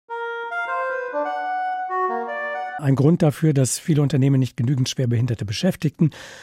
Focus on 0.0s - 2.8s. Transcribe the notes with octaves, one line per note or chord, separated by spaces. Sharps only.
A#4
F5
C5
B4
D4
F#5
F#4
A#3
D5
F#5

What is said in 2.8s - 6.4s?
Ein Grund dafür, dass viele Unternehmen nicht genügend Schwerbehinderte beschäftigten,